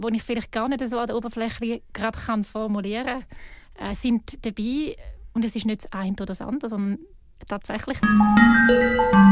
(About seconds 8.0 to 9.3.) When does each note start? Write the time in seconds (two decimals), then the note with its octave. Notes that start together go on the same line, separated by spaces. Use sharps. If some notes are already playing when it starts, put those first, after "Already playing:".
8.03 G#3
8.20 G#5
8.37 A#3
8.54 G6
8.69 B4
8.81 B6
8.99 A5
9.13 G3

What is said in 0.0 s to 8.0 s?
wo ich vielleicht gar nicht so an der Oberfläche gerade kann formulieren äh, sind dabei. Und es ist nicht das eine oder das andere, sondern tatsächlich